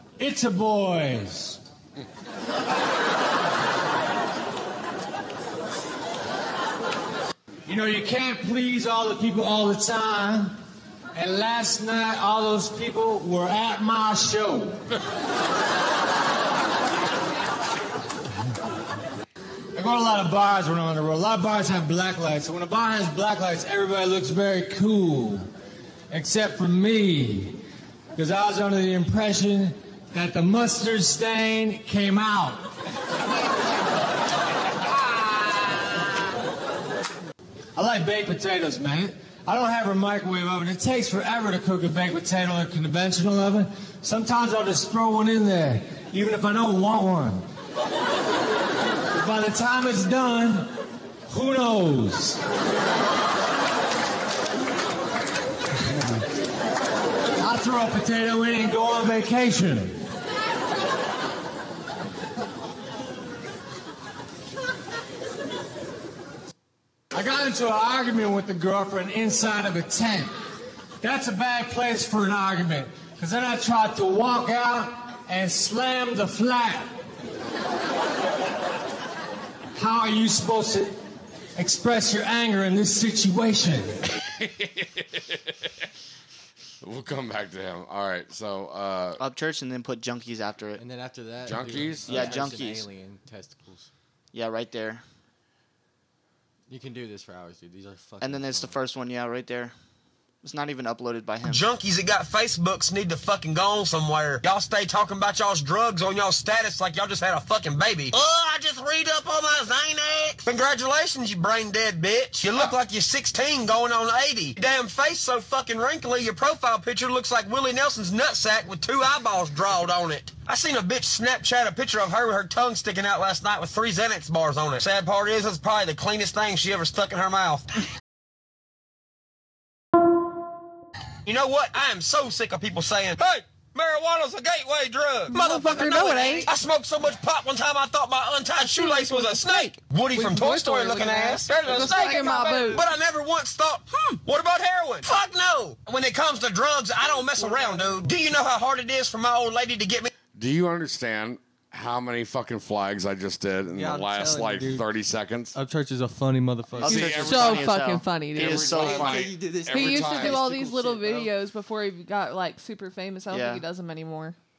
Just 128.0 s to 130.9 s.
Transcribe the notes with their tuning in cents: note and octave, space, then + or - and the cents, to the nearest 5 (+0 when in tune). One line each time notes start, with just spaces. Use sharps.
F4 -35